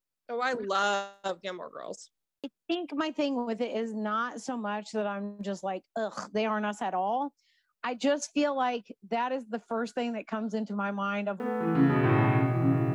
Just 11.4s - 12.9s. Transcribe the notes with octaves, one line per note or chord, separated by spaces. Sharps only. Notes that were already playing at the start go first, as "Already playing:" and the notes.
Already playing: A3 B3
E3
C#3
B2
A2
B2
E3
C#3
E3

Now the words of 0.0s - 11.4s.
Oh, I love Gilmore Girls. I think my thing with it is not so much that I'm just like, ugh, they aren't us at all. I just feel like that is the first thing that comes into my mind of